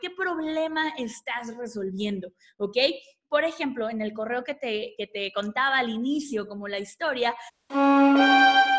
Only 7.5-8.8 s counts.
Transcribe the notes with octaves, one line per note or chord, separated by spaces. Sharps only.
C#4
G5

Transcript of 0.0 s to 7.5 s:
¿Qué problema estás resolviendo? ¿Ok? Por ejemplo, en el correo que te, que te contaba al inicio, como la historia